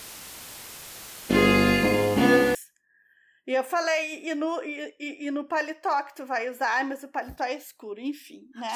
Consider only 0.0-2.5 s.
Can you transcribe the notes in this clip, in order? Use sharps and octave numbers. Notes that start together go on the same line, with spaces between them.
G1 F4 G#4
G#2
C#2 B3 D4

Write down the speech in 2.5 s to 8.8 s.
E eu falei, e no, e, e, no paletó que tu vai usar, mas o paletó é escuro, enfim, né?